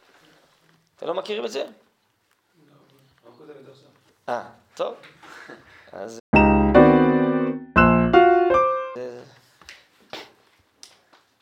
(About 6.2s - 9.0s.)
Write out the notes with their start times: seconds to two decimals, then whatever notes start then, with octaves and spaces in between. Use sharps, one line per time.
6.33 C#2 D#4 G4 A#5 E7
6.75 D#3 B3 C4 F#4 D5
7.76 A#1 C6 E6 F#6 E7
8.13 F4 F#4 F5
8.50 C5 D6